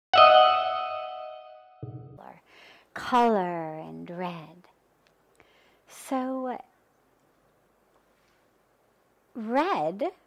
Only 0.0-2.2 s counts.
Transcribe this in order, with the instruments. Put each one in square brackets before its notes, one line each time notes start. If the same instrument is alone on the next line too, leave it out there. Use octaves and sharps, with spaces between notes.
[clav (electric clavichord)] D#5 E5 F#5